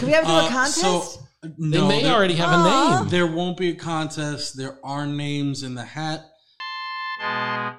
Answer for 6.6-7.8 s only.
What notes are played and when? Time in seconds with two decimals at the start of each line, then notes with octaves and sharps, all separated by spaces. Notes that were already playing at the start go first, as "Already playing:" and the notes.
Already playing: A5 C6
7.18 B2 G#3 A5 C6